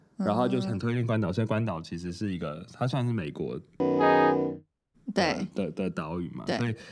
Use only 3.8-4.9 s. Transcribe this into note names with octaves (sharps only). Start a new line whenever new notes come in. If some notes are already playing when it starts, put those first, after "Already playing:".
Already playing: F#2 D#3 B3
D#4 G#4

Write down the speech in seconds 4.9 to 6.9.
对的的岛屿嘛，对所以